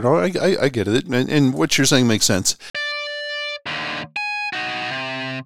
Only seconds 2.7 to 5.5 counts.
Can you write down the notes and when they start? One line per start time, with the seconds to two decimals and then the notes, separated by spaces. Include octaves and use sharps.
2.75 D5
3.66 D#2 D3
4.17 G#5
4.53 D#4 F#4
4.91 C3